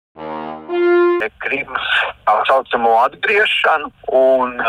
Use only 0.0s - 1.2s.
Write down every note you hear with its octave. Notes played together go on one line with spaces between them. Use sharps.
D#2
F4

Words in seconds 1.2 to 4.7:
Krimas tā saucamo atgriešanu, un